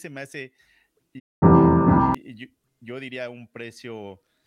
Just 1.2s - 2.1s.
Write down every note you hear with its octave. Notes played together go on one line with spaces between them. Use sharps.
F1 E2 C3 E3 G3
C2 C3 G3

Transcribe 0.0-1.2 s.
se me hace,